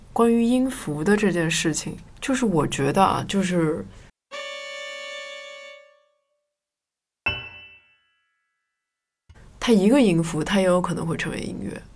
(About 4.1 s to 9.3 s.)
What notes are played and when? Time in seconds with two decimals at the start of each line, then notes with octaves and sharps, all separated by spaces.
4.32 C#5 D5
7.26 E7 F#7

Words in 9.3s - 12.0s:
它一个音符，它也有可能会成为音乐。